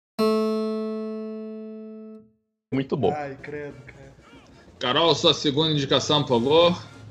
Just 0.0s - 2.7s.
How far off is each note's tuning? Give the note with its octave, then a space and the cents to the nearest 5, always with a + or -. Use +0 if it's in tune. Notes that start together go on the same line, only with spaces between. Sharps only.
A3 -15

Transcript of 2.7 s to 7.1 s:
muito bom. Ai, credo, cara. Carol, sua segunda indicação, por favor.